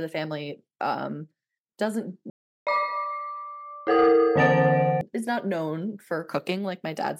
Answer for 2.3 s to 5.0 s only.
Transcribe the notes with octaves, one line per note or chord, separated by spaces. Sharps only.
D5 D6
E4 A4 A#4 D#6
D3 E3 C5 F#5 A6 D7